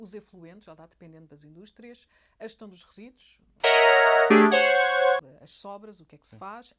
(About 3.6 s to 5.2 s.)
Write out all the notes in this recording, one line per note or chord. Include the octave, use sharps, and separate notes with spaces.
A#4 C#5 D#5 E5 F#5 A#5
A3 D4 G4 G#4
C5 C#5 F#5 G#6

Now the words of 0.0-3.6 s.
Os efluentes, já dá dependendo das indústrias. A gestão dos resíduos,